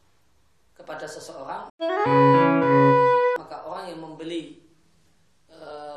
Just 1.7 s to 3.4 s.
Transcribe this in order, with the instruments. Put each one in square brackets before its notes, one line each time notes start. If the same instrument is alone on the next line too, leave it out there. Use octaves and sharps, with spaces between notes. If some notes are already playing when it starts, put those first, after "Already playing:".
[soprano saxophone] E4
F#4
G#4
[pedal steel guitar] C#3 [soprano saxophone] B4
[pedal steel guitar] E3 C#4
[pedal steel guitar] C#3 [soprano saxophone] B4